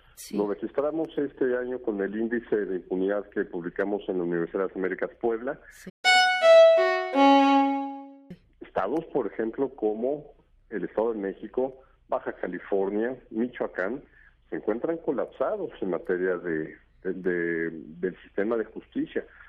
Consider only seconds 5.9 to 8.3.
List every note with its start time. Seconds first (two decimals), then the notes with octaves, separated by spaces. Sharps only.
6.05 F#5
6.42 E5
6.78 F#4
7.14 C#4